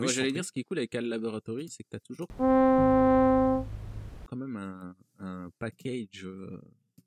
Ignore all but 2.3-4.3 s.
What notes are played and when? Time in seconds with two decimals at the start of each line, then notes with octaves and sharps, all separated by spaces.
2.41 C4
2.78 G#1